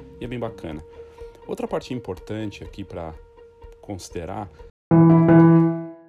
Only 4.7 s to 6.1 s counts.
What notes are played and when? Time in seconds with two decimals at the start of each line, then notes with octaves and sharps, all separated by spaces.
4.91 E3
5.09 E4
5.28 E3